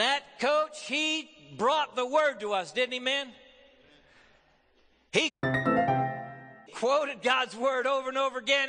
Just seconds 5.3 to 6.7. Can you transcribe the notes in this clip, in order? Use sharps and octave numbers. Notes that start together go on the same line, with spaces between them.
C3 A6
A#6
E3 A3 C4 E6
F5
C3 G5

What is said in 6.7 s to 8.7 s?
quoted God's word over and over again.